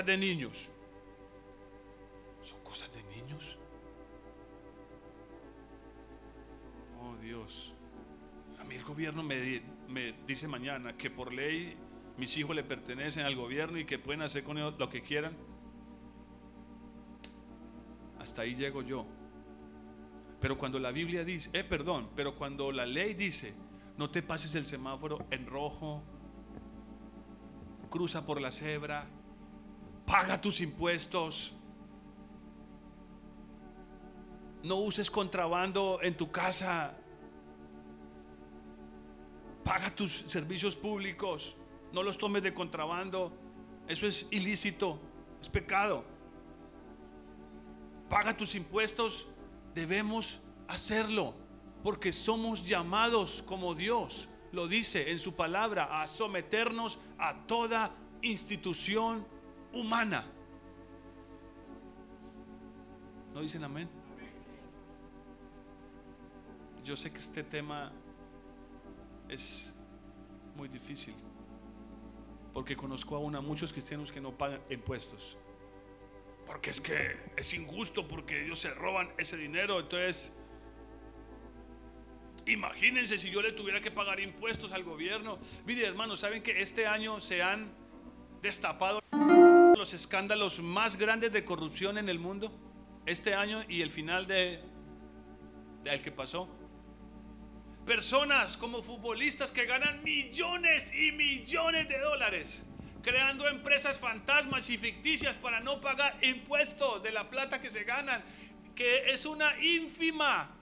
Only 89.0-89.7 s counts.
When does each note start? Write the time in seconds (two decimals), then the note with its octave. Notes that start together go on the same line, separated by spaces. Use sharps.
89.12 D4
89.21 D#4
89.29 F4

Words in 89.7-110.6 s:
los escándalos más grandes de corrupción en el mundo? Este año y el final de, de que pasó personas como futbolistas que ganan millones y millones de dólares creando empresas fantasmas y ficticias para no pagar impuestos de la plata que se ganan, que es una ínfima